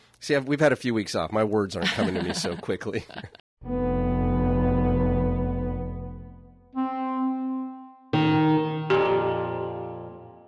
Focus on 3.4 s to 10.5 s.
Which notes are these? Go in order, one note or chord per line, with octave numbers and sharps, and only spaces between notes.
F1 B3
C4
D#3
F2 A#2 G4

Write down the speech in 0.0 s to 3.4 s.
See, I've, we've had a few weeks off. My words aren't coming to me so quickly.